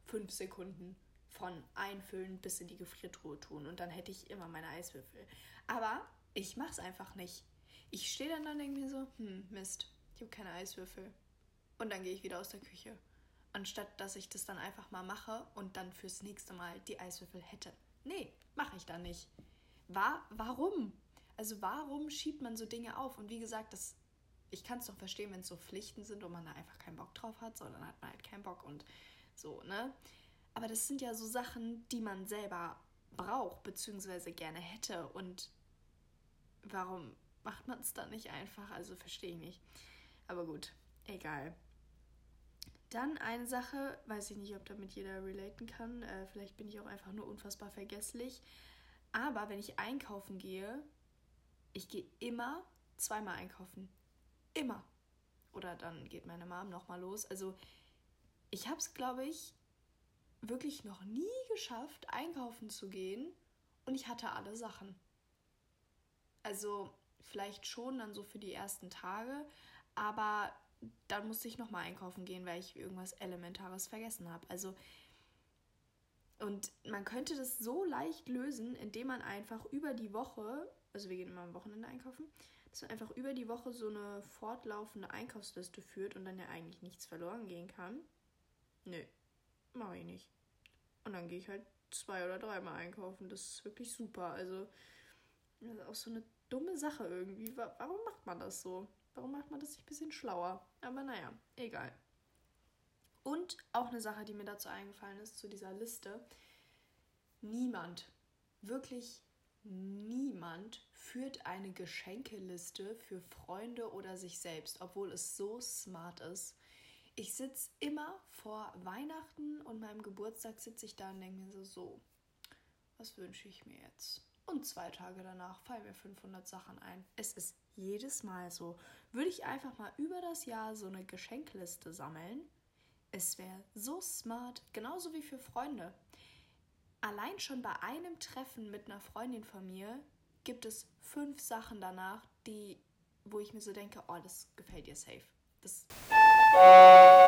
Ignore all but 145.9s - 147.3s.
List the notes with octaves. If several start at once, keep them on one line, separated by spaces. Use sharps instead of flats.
A5
C#5 F#5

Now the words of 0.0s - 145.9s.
fünf Sekunden von einfüllen bis in die Gefriertruhe tun und dann hätte ich immer meine Eiswürfel. Aber ich mach's einfach nicht. Ich stehe dann dann irgendwie so, hm, Mist, ich habe keine Eiswürfel. Und dann gehe ich wieder aus der Küche. Anstatt dass ich das dann einfach mal mache und dann fürs nächste Mal die Eiswürfel hätte. Nee, mache ich dann nicht war, warum? Also warum schiebt man so Dinge auf? Und wie gesagt, das, ich kann es doch verstehen, wenn es so Pflichten sind und man da einfach keinen Bock drauf hat, sondern hat man halt keinen Bock und so, ne? Aber das sind ja so Sachen, die man selber braucht, beziehungsweise gerne hätte. Und warum macht man es dann nicht einfach? Also verstehe ich nicht. Aber gut, egal. Dann eine Sache, weiß ich nicht, ob damit jeder relaten kann. Äh, vielleicht bin ich auch einfach nur unfassbar vergesslich. Aber wenn ich einkaufen gehe, ich gehe immer zweimal einkaufen. Immer. Oder dann geht meine Mom nochmal los. Also ich habe es, glaube ich, wirklich noch nie geschafft, einkaufen zu gehen und ich hatte alle Sachen. Also vielleicht schon dann so für die ersten Tage, aber dann musste ich nochmal einkaufen gehen, weil ich irgendwas Elementares vergessen habe. Also, und man könnte das so leicht lösen, indem man einfach über die Woche, also wir gehen immer am Wochenende einkaufen, dass man einfach über die Woche so eine fortlaufende Einkaufsliste führt und dann ja eigentlich nichts verloren gehen kann. Nö, mache ich nicht. Und dann gehe ich halt zwei oder dreimal einkaufen. Das ist wirklich super. Also, das ist auch so eine dumme Sache irgendwie. Warum macht man das so? Warum macht man das nicht ein bisschen schlauer? Aber naja, egal. Und auch eine Sache, die mir dazu eingefallen ist, zu dieser Liste. Niemand, wirklich niemand führt eine Geschenkeliste für Freunde oder sich selbst, obwohl es so smart ist. Ich sitze immer vor Weihnachten und meinem Geburtstag sitze ich da und denke mir so, so, was wünsche ich mir jetzt? Und zwei Tage danach fallen mir 500 Sachen ein. Es ist jedes Mal so. Würde ich einfach mal über das Jahr so eine Geschenkliste sammeln, es wäre so smart, genauso wie für Freunde. Allein schon bei einem Treffen mit einer Freundin von mir gibt es fünf Sachen danach, die, wo ich mir so denke, oh, das gefällt ihr safe. Das